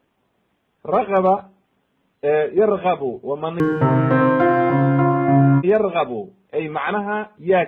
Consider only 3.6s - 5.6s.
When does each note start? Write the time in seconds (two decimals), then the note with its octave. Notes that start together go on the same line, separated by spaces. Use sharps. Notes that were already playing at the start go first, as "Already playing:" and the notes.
Already playing: D#3
3.81 C3
4.11 C4
4.40 F4
4.70 C#3
4.99 F4
5.28 C#3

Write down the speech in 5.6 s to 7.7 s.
yargabu ay macnaha yaa